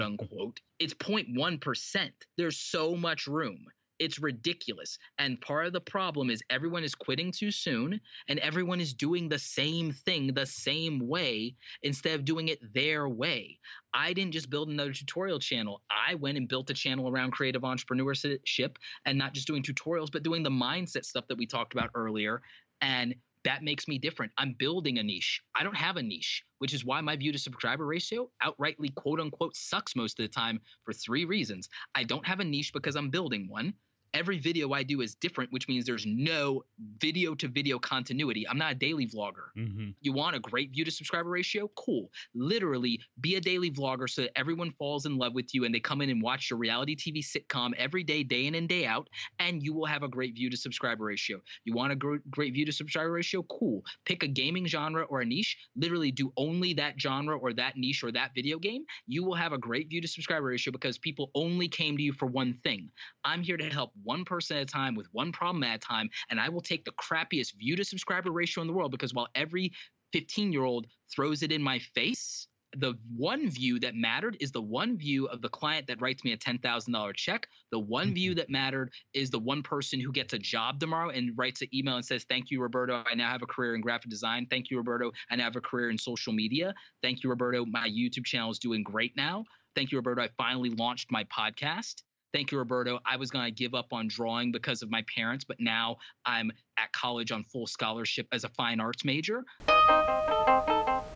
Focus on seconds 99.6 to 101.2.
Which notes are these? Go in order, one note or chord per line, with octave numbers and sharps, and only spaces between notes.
E3 D#5
C4 D#4
C4
D#4
A4
C4
D#4 A4
C4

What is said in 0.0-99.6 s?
unquote. It's 0.1%. There's so much room. It's ridiculous. And part of the problem is everyone is quitting too soon and everyone is doing the same thing the same way instead of doing it their way. I didn't just build another tutorial channel. I went and built a channel around creative entrepreneurship and not just doing tutorials, but doing the mindset stuff that we talked about earlier and that makes me different. I'm building a niche. I don't have a niche, which is why my view to subscriber ratio outrightly quote unquote sucks most of the time for three reasons. I don't have a niche because I'm building one every video I do is different, which means there's no video to video continuity. I'm not a daily vlogger. Mm-hmm. You want a great view to subscriber ratio? Cool. Literally be a daily vlogger so that everyone falls in love with you and they come in and watch your reality TV sitcom every day, day in and day out, and you will have a great view to subscriber ratio. You want a gr- great view to subscriber ratio? Cool. Pick a gaming genre or a niche. Literally do only that genre or that niche or that video game. You will have a great view to subscriber ratio because people only came to you for one thing. I'm here to help one person at a time with one problem at a time, and I will take the crappiest view to subscriber ratio in the world because while every 15 year old throws it in my face, the one view that mattered is the one view of the client that writes me a $10,000 check. The one mm-hmm. view that mattered is the one person who gets a job tomorrow and writes an email and says, Thank you, Roberto. I now have a career in graphic design. Thank you, Roberto. I now have a career in social media. Thank you, Roberto. My YouTube channel is doing great now. Thank you, Roberto. I finally launched my podcast. Thank you, Roberto. I was going to give up on drawing because of my parents, but now I'm at college on full scholarship as a fine arts major.